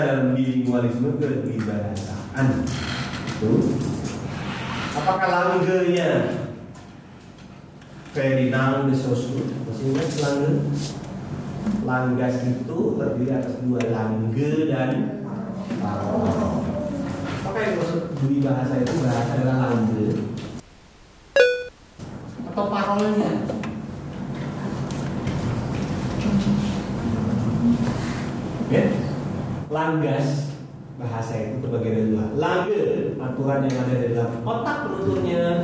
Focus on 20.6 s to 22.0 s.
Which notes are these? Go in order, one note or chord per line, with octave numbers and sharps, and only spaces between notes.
C#5
B4